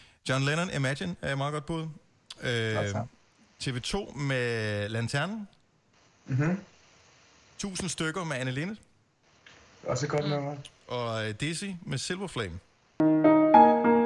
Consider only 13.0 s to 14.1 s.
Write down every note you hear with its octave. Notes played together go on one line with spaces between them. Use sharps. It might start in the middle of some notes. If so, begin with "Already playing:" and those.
Already playing: D#3
D#4
A#3 G#5
A#3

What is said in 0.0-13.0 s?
John Lennon, Imagine, er meget godt bud. Uh, TV2 med Lanternen. Mm-hmm. 1000 stykker med Anne Linnet. Også et godt mm. nummer. Og uh, Dizzy med Silver Flame.